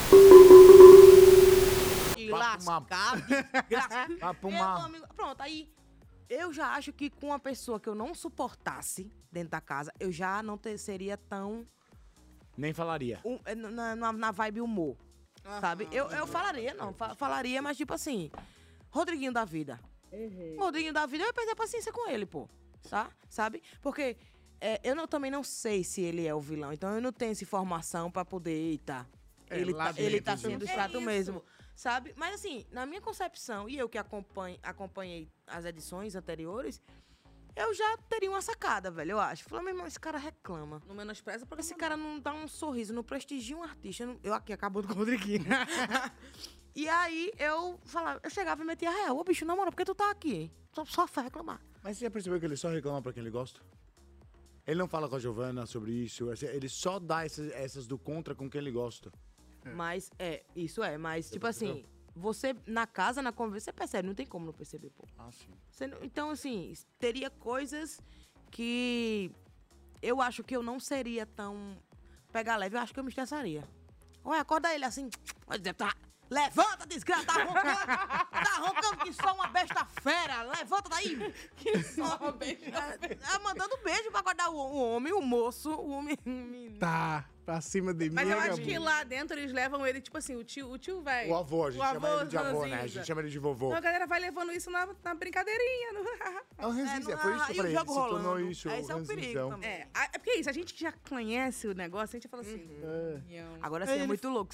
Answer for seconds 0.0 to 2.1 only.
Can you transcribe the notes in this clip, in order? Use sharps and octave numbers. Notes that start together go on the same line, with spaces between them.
G4
F#4
F#4
G4
F#4
G4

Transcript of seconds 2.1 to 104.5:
Te Papo uma- lascar. Papo Meu uma- amigo, Pronto, aí eu já acho que com uma pessoa que eu não suportasse dentro da casa, eu já não ter- seria tão Nem falaria. um- é, na, na, na vibe humor, sabe? Eu, eu falaria, não, fa- falaria, mas tipo assim, Rodriguinho da vida. Rodriguinho da vida, eu ia perder a paciência com ele, pô, tá? Sabe? Porque é, eu não- também não sei se ele é o vilão, então eu não tenho essa informação pra poder, eita, É, ele, tá, ele tá sendo chato É isso. mesmo, sabe? Mas assim, na minha concepção, e eu que acompanho, acompanhei as edições anteriores, eu já teria uma sacada, velho, eu acho. Falei, meu irmão, esse cara reclama. Não menospreza porque Esse cara não dá um sorriso, não prestigia um artista. não- Eu aqui acabou com o Rodriguinho. e aí eu falava, eu chegava e metia real. Ô, bicho, na moral, por que tu tá aqui? Só, só faz reclamar. Mas você já percebeu que ele só reclama pra quem ele gosta? Ele não fala com a Giovana sobre isso. Ele só dá essas, essas do contra com quem ele gosta. Mas, é, isso é, mas, tipo assim, você na casa, na conversa, você percebe, não tem como não perceber, pô. Ah, sim. Você não- então, assim, teria coisas que eu acho que eu não seria tão pegar leve, eu acho que eu me estressaria. Olha, acorda ele assim, dizer, tá. Levanta, desgraça, tá roncando. tá roncando que só uma besta fera. Levanta daí. Que só uma besta fera. Ah, mandando beijo pra guardar o, o homem, o moço, o homem. Tá, pra cima de mim. Mas eu acho que lá dentro eles levam ele, tipo assim, o tio, o tio velho. O avô, a gente o chama ele de avô, né? A gente chama ele de vovô. Então a galera vai levando isso na, na brincadeirinha. No... É o ranzinza, foi isso que eu falei, ele se tornou isso, o ranzinzão. É, a- é porque é isso, a gente que já conhece o negócio, a gente fala assim... nhão. Agora sim, é, muito louco.